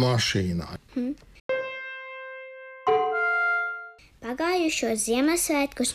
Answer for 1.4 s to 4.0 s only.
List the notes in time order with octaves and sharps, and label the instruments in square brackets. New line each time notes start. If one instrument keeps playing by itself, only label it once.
[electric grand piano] C5
[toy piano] A4 F#5 C6
[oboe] F5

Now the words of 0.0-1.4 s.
mašīnā. Hmm.